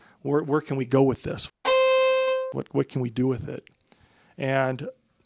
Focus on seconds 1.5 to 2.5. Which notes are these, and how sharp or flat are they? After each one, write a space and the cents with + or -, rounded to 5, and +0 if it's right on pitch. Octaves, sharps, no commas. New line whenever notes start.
C5 -5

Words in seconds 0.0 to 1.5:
where, where can we go with this?